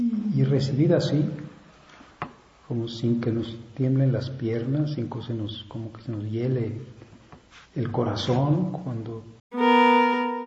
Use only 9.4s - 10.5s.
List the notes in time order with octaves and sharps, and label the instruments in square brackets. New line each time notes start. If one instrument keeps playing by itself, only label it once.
[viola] B3 A#4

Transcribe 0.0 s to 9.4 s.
y recibida así, como sin que nos tiemblen las piernas, sin que se nos, como que se nos hiele el corazón cuando